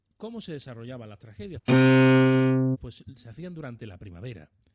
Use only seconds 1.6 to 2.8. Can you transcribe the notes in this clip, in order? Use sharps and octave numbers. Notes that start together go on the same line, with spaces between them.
C3